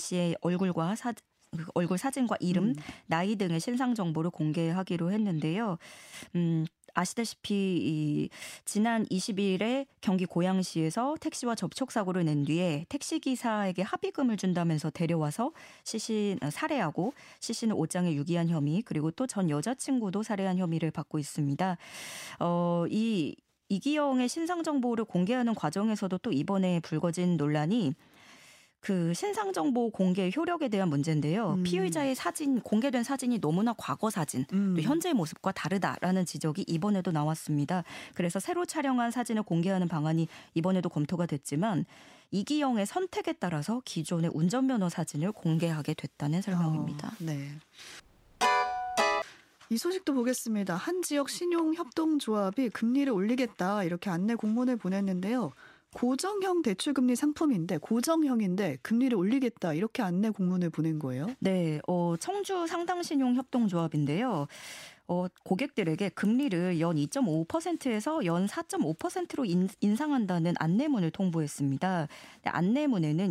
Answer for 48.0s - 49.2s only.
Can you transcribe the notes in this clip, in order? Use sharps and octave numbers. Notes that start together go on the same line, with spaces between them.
G#4 B4 D5 F#5
E4 G#4 D5 E5